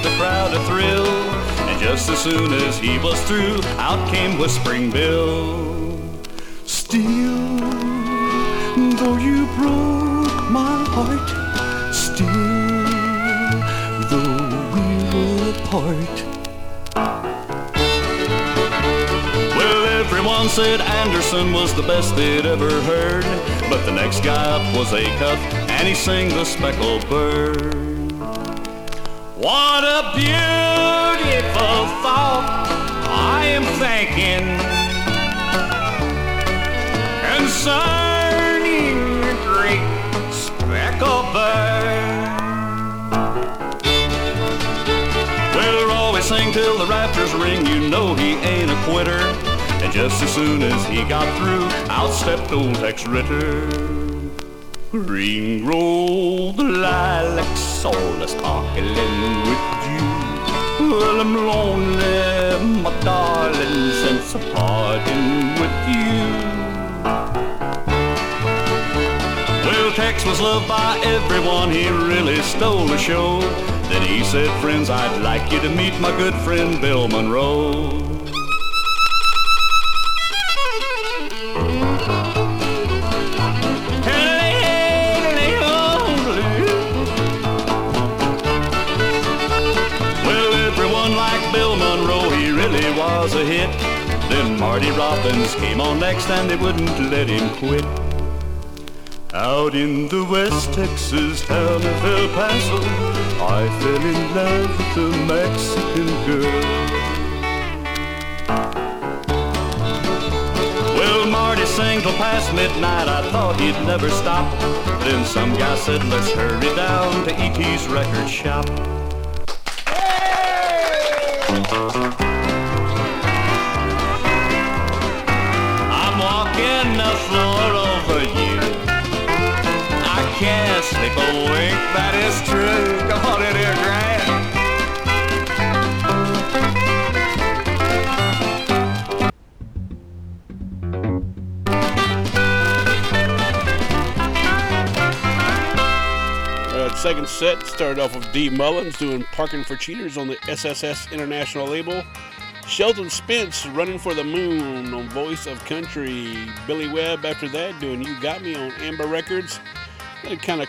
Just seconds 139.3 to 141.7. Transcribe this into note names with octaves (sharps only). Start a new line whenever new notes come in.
A2
F#2
F2
F#2
F#2
F#2
F2
F#2
A2
F#2
F#2
F#2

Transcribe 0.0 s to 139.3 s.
the crowd a thrill. And just as soon as he was through, out came Whispering Bill. Still, though you broke my heart, still, though we were apart. Well, everyone said Anderson was the best they'd ever heard. But the next guy up was Acuff, and he sang the speckled bird. What a beautiful thought I am thinking concerning the great speckled bird. Well, always sing till the rafters ring, you know he ain't a quitter. And just as soon as he got through, out stepped old Tex Ritter. Green rolled the lilacs, all sparkling with you. Well, I'm lonely, my darling, since I'm parting with you. Well, Tex was loved by everyone, he really stole the show. Then he said, Friends, I'd like you to meet my good friend Bill Monroe. Was a hit. Then Marty Robbins came on next and they wouldn't let him quit. Out in the West Texas town of El Paso, I fell in love with a Mexican girl. Well, Marty sang till past midnight, I thought he'd never stop. Then some guy said, let's hurry down to E.T.'s record shop. I'm sleep a wink, that is true. Come on in here, Grant.